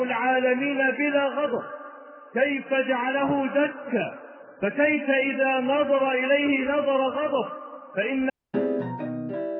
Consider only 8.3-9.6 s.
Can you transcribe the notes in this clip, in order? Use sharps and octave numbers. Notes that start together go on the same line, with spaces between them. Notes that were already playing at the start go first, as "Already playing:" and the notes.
G3 A3 B3 C4 E4 G#4
B2 F3 E5 A#5
D#2 B2 D#3 D#5
G3 E4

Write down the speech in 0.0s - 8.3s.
العالمين بلا غضب. كيف جعله دكا؟ فكيف إذا نظر إليه نظر غضب؟ فإن